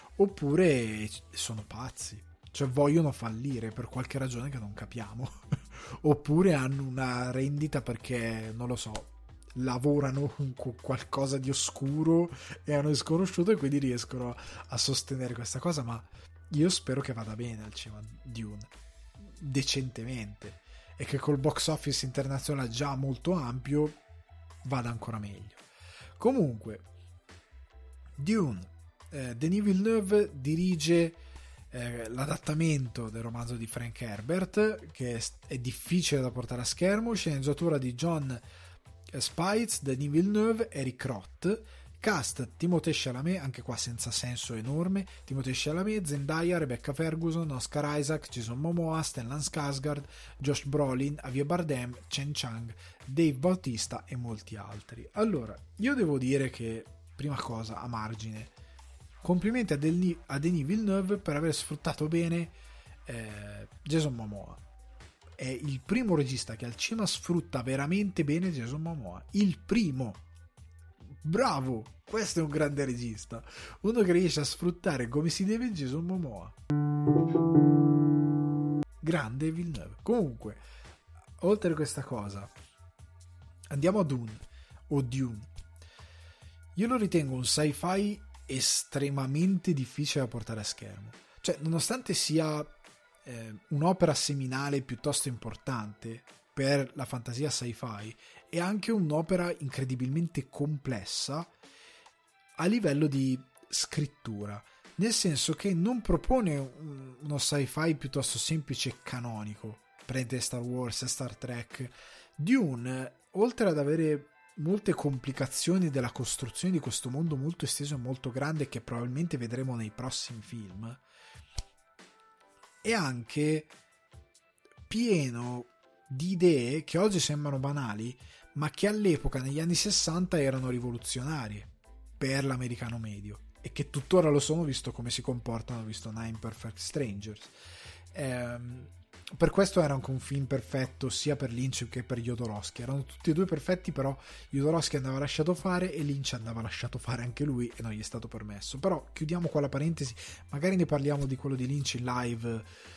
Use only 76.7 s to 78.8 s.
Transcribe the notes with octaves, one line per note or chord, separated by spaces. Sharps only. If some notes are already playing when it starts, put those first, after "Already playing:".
Already playing: D3
D3
E3
E3
D3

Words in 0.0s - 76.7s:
oppure sono pazzi. Cioè vogliono fallire per qualche ragione che non capiamo. oppure hanno una rendita perché, non lo so, lavorano con qualcosa di oscuro e hanno sconosciuto e quindi riescono a sostenere questa cosa, ma io spero che vada bene al cinema Dune, decentemente, e che col box office internazionale già molto ampio vada ancora meglio. Comunque, Dune, eh, Denis Villeneuve dirige eh, l'adattamento del romanzo di Frank Herbert, che è, è difficile da portare a schermo, sceneggiatura di John Spites, Denis Villeneuve, Eric Roth, Cast Timothée Chalamet, anche qua senza senso enorme, Timothée Chalamet, Zendaya, Rebecca Ferguson, Oscar Isaac, Jason Momoa, Stellan Skarsgård, Josh Brolin, Avia Bardem, Chen Chang, Dave Bautista e molti altri. Allora, io devo dire che, prima cosa, a margine, complimenti a, Denis, a Denis Villeneuve per aver sfruttato bene eh, Jason Momoa. È il primo regista che al cinema sfrutta veramente bene Jason Momoa. Il primo Bravo! Questo è un grande regista. Uno che riesce a sfruttare come si deve Jason Momoa.